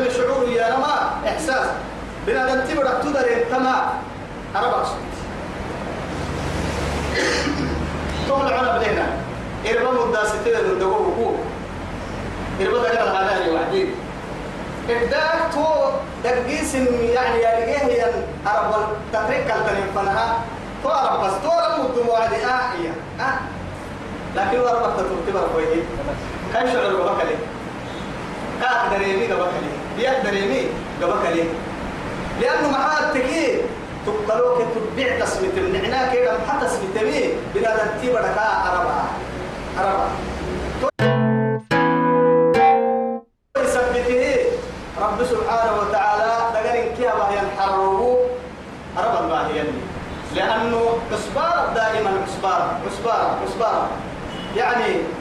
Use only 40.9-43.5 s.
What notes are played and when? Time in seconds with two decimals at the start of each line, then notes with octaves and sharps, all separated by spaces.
40.99 C3 A3 B4
41.71 E3 B3 C#4
42.54 A#3 C4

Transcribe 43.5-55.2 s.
يثبته رب سبحانه وتعالى دقرين كيها وهي الحرروه أربع الله يلي لأنه عصبار دائما عصبار عصبار عصبار يعني